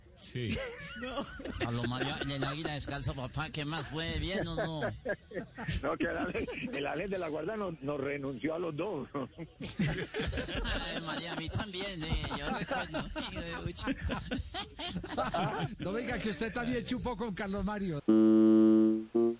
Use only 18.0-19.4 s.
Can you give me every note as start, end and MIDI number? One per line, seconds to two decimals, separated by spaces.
18.09 19.01 45
19.15 19.29 46